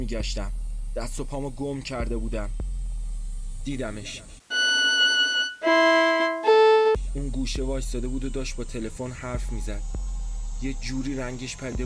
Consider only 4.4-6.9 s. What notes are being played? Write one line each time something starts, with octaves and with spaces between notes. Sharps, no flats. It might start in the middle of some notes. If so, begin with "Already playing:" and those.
F#6
E4 C6
A4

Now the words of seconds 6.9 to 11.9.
اون گوشه وایستاده بود و داشت با تلفن حرف می‌زد. یه جوری رنگش پریده